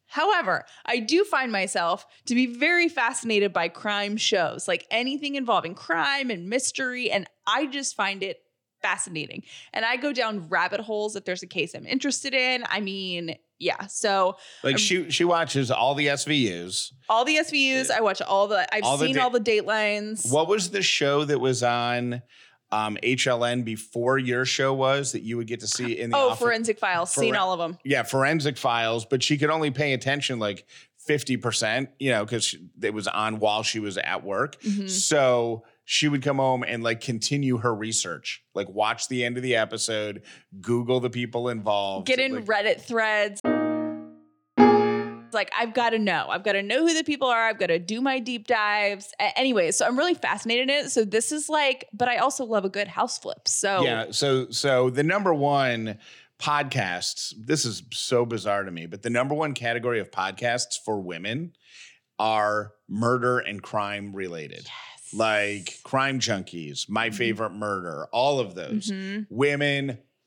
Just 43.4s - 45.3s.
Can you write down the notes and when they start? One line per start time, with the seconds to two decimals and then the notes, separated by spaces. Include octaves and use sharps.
43.44 A#2 A#3 D#4
44.58 A#2 A#3 G#4